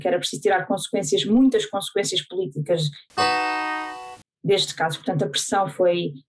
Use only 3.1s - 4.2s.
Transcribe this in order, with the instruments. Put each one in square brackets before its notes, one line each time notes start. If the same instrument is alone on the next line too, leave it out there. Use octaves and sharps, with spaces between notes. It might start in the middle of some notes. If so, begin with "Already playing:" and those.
[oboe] D#4 [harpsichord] F#4 B4 A5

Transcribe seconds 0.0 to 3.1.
que era preciso tirar consequências, muitas consequências políticas